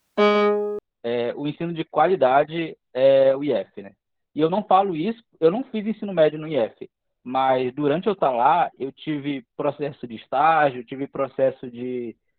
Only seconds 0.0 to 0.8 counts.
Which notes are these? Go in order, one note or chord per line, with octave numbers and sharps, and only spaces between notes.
G#3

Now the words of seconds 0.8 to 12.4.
é, o ensino de qualidade é o IF, né? E eu não falo isso, eu não fiz ensino médio no IF, mas durante eu estar lá, eu tive processo de estágio, tive processo de,